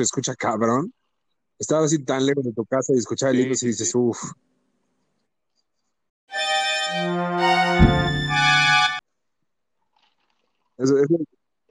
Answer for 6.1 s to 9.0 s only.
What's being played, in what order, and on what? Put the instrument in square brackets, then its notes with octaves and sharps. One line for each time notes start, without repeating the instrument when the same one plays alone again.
[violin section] D#5 G5 [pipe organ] A6
[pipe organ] F3
[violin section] F#5 A#5
[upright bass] D3 C4 [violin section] A6
[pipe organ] F#5 G#5 D6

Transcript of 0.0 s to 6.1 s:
escucha cabrón. Estar así tan lejos de tu casa y escuchar el Sí, himno y dices, uff.